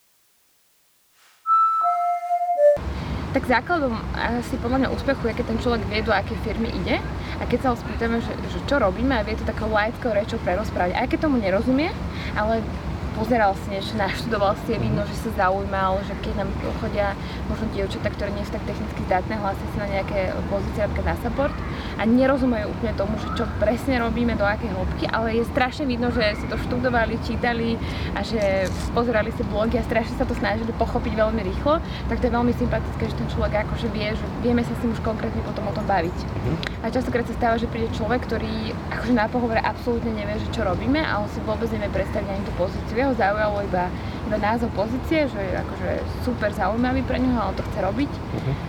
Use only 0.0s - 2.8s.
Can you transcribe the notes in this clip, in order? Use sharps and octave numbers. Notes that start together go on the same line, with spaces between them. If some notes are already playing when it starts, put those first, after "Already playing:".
E6
F5
D5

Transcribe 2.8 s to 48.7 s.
tak základom asi podľa mňa úspechu je, keď ten človek vie, do akej firmy ide a keď sa ho spýtame, že, že čo robíme a vie to takou lajtkou rečou prerozprávať. Aj keď tomu nerozumie, ale pozeral si niečo, naštudoval si, je vidno, že sa zaujímal, že keď nám chodia možno dievčatá, ktoré nie sú tak technicky zdatné, hlásia sa na nejaké pozície, napríklad na support a nerozumejú úplne tomu, že čo presne robíme, do akej hĺbky, ale je strašne vidno, že si to študovali, čítali a že pozerali si blogy a strašne sa to snažili pochopiť veľmi rýchlo, tak to je veľmi sympatické, že ten človek akože vie, že vieme sa s ním už konkrétne potom o tom baviť. Mhm. A častokrát sa stáva, že príde človek, ktorý akože na pohovore absolútne nevie, že čo robíme a on si vôbec nevie predstaviť ani tú pozíciu jeho zaujalo iba, iba názov pozície, že je akože super zaujímavý pre neho, ale to chce robiť, uh-huh.